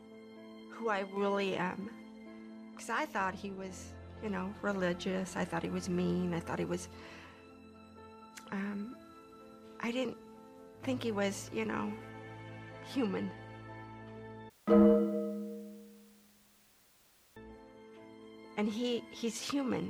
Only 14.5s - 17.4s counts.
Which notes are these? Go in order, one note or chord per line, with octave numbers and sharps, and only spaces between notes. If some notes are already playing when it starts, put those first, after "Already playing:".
G#3 E4 A#4 D#5